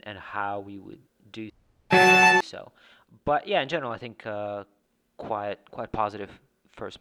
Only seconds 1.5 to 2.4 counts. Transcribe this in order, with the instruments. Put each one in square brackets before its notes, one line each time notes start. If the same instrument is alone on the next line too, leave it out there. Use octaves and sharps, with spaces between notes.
[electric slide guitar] F#3 F#4 [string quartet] A5